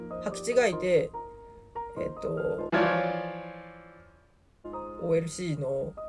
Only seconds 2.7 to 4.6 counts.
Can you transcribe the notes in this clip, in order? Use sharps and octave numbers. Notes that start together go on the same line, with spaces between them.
E3 F3 F4 C#5 D5